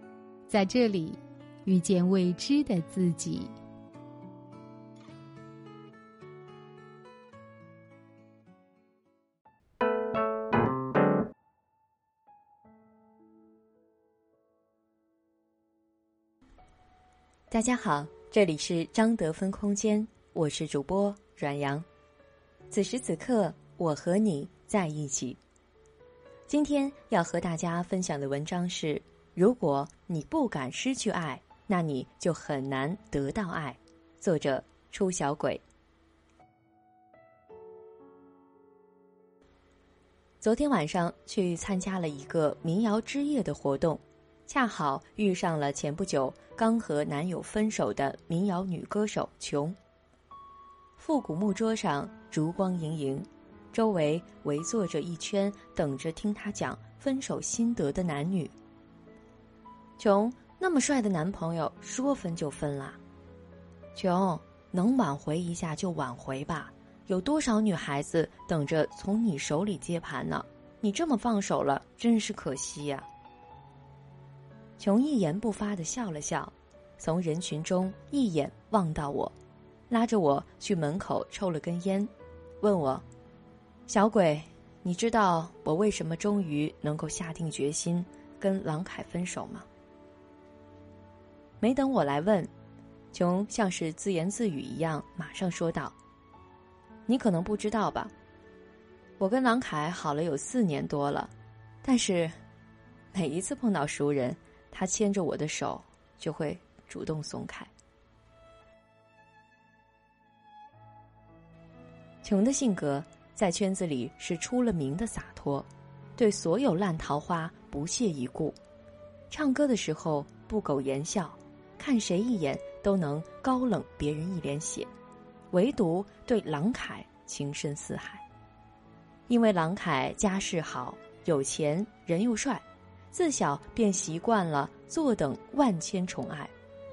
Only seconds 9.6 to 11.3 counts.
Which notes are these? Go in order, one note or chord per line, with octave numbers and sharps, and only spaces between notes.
A3 B3 B4
A3 C#5 E5
G1 A#2 A3 B3 G#4 B4
C3
D3 F#3 G#3 B3 C4 D4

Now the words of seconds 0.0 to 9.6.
在这里遇见未知的自己。